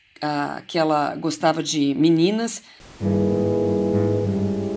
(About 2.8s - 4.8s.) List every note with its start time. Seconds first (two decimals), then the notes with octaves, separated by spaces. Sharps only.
3.01 G2 D#3 A#3 E4 G#4 B4
3.32 G#2
3.62 G2
3.93 G#2
4.23 G2 G#3 C#4 E4 G4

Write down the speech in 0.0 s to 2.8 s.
uh, que ela gostava de meninas,